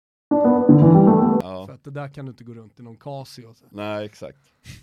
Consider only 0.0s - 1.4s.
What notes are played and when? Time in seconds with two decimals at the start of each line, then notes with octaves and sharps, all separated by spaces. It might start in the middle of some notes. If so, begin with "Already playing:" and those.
0.31 D4
0.45 B3
0.69 D3
0.82 E3
0.94 G3
1.07 A3
1.20 B3